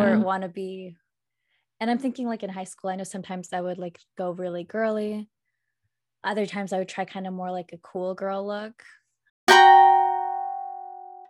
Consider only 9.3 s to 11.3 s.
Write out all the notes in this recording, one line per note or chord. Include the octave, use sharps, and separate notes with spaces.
F#4 G5 A#5 B5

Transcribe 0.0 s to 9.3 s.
or wannabe. And I'm thinking like in high school, I know sometimes I would like go really girly. Other times I would try kind of more like a cool girl look.